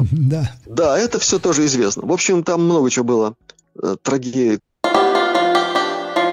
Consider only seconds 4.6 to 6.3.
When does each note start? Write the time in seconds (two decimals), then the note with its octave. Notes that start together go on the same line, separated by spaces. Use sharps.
4.84 F4
4.94 B3 G4
5.15 F4
5.35 F3 F4
5.55 G4
5.75 D4 G4
6.16 F3 F4